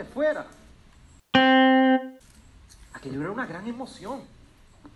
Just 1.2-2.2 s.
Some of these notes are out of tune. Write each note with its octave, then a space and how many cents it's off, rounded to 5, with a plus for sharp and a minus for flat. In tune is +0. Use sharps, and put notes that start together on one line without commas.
C4 +0